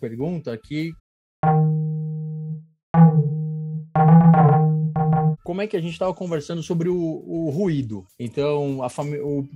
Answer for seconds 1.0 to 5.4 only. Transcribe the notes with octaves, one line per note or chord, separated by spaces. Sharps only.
D#3
E3
D#3
D3
D#3
D#3
E3
E3
D#3
D3
D#3
D#3
D#3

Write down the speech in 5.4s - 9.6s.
como é que a gente estava conversando sobre o, o ruído? Então, o,